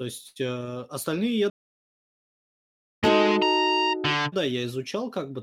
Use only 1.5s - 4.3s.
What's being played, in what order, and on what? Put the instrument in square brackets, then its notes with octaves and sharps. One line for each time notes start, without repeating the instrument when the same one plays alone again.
[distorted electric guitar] G#3 [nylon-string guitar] D#4 F#4 A4
[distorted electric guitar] A#5
D3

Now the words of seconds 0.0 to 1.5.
есть э, остальные я,